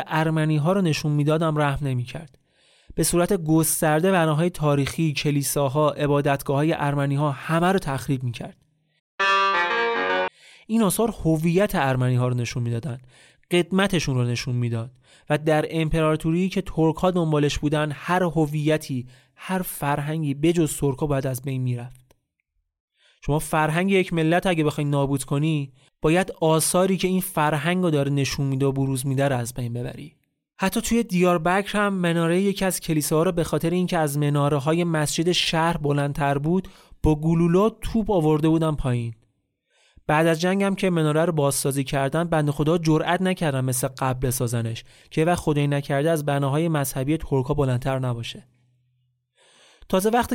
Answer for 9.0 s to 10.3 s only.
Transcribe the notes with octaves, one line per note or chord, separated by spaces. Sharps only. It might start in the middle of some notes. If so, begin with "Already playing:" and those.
G3
F3
A#3
F#2
F#3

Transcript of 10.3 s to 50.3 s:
این آثار هویت ارمنی ها رو نشون می‌دادن قدمتشون رو نشون می‌داد و در امپراتوری که ترک ها دنبالش بودن هر هویتی هر فرهنگی بجز ترک ها باید از بین می‌رفت. شما فرهنگ یک ملت اگه بخوای نابود کنی باید آثاری که این فرهنگ رو داره نشون میده و بروز میده رو از بین ببری. حتی توی دیاربکر هم مناره یکی از کلیساها رو به خاطر اینکه از مناره های مسجد شهر بلندتر بود با گلوله توپ آورده بودن پایین. بعد از جنگ هم که مناره رو بازسازی کردن بنده خدا جرئت نکردن مثل قبل بسازنش که یه وقت خدایی نکرده از بناهای مذهبی ترکا بلندتر نباشه. تازه وقتی